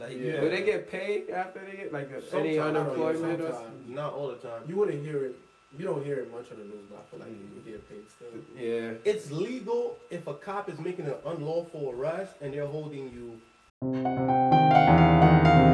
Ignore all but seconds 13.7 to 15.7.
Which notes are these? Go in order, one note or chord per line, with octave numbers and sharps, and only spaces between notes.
C3
F#5
C3
G5
D#3 G5
F5
F#5
E2
F5
D#3 F#5
F5
C3